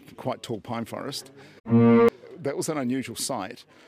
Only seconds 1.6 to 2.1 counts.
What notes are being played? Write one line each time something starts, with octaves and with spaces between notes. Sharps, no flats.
A#2 A#3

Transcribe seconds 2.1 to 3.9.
That was an unusual site.